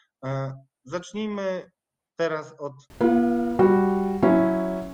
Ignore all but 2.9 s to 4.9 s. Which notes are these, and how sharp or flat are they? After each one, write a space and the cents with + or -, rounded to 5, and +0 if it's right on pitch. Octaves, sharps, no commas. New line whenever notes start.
B3 -45 F4 -40 F5 -10
G3 +0 F#4 +0
F#3 +0 C#4 +0 E4 +0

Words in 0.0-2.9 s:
E, zacznijmy teraz od